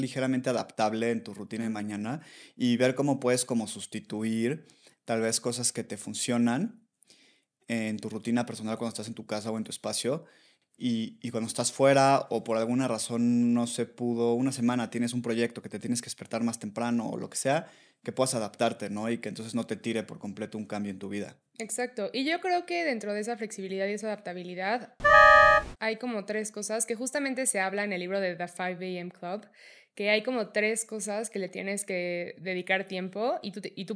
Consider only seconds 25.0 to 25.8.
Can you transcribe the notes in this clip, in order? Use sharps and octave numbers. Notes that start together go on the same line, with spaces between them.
D5 D#5 G#5